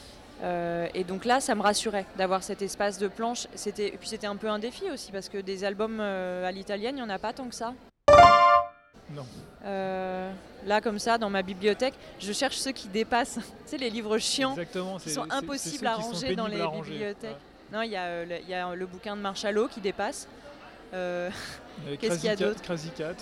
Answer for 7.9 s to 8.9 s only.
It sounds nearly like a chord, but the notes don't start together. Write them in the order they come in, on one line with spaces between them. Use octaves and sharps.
D5 D6 F5 C6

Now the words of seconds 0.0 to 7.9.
Euh, et donc là, ça me rassurait d'avoir cet espace de planche. C'était, et puis c'était un peu un défi aussi parce que des albums euh, à l'italienne, il n'y en a pas tant que ça.